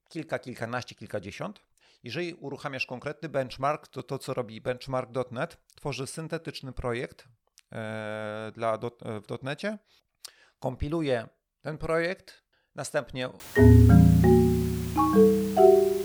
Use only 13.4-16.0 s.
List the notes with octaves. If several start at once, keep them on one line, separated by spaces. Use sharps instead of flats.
D#2 A2 B3 G#4 A#6
E3 G3 C#4
A#3 F#4
D#4 G#5 C#6
G3 A4
F#4 G4 E5 F#5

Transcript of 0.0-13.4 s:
kilka, kilkanaście, kilkadziesiąt. Jeżeli uruchamiasz konkretny benchmark, to to, co robi benchmark.net, tworzy syntetyczny projekt dla, w dotnecie, kompiluje ten projekt, Następnie